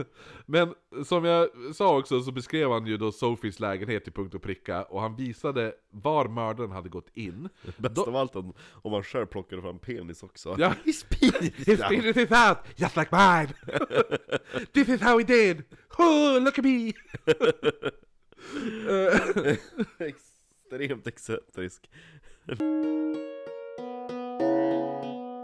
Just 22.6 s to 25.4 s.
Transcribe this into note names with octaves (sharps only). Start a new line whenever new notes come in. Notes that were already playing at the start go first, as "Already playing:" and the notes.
Already playing: D#4 C#5
A#4
C#5
A#4
B3
B3
C#3 E4
B3
B3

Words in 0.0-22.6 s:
Men som jag sa också så beskrev han ju då Sophies lägenhet till punkt och pricka Och han visade var mördaren hade gått in Bäst Då- av allt om, om man själv plockade fram penis också. Ja. His penis! His penis is out, just like mine. this is how he did. Oh, look at me. Extremt excentrisk.